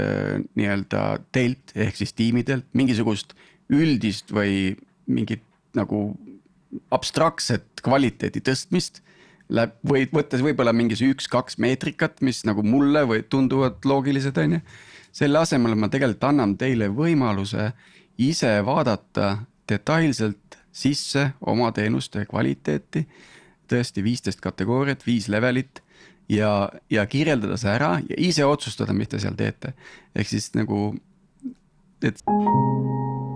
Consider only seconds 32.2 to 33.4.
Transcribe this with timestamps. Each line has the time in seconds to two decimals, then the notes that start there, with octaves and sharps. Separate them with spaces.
32.27 G#3 G#5
32.46 A#5
32.53 C3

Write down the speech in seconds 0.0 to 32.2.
äh, nii-öelda teilt ehk siis tiimidelt mingisugust üldist või mingit nagu abstraktset kvaliteedi tõstmist läheb või võttes võib-olla mingi üks-kaks meetrikat, mis nagu mulle või tunduvad loogilised, on ju. selle asemel ma tegelikult annan teile võimaluse ise vaadata detailselt sisse oma teenuste kvaliteeti. tõesti viisteist kategooriat, viis levelit ja, ja kirjeldada see ära ja ise otsustada, mis te seal teete. ehk siis nagu et